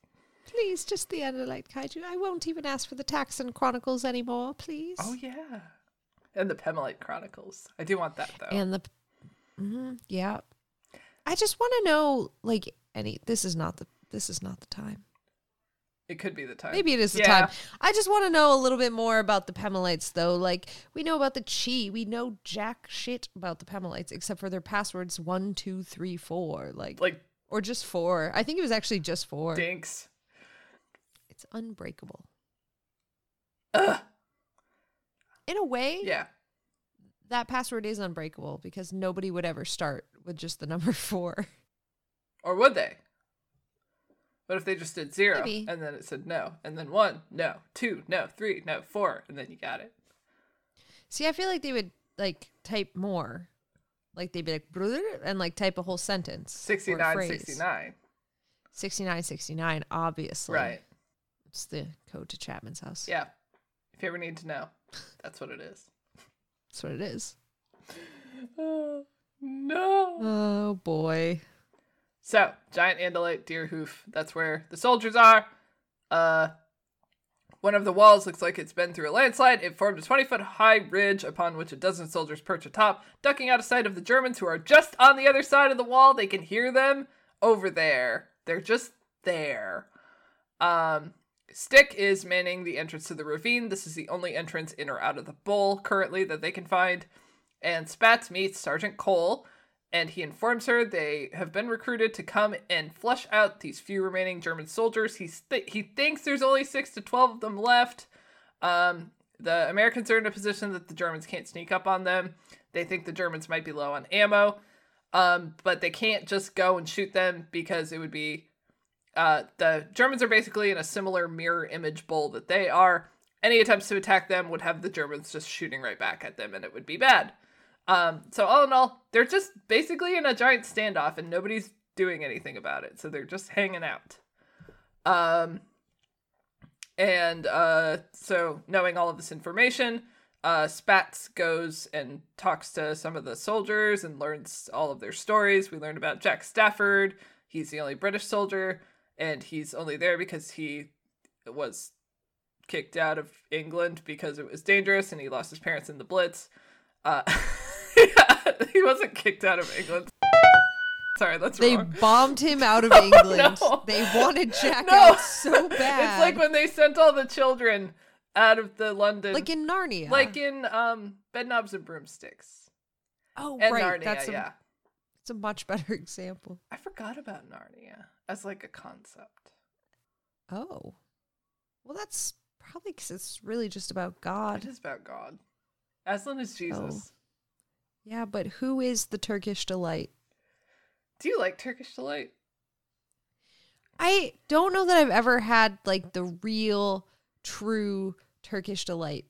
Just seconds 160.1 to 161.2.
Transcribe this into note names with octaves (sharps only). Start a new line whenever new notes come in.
G5
E5
F#5
F#6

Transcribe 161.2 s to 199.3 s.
Sorry, that's They wrong. They bombed him out of England. no. They wanted Jack No. out so bad. It's like when they sent all the children out of the London, like in Narnia. like in um Bedknobs and Broomsticks oh and right, Narnia. that's a, yeah, it's a much better example. I forgot about Narnia as like a concept. Oh, well, that's probably because it's really just about God. It is about God. Aslan is Jesus. Yeah, but who is the Turkish delight? Do you like Turkish delight? I don't know that I've ever had like the real true Turkish delight.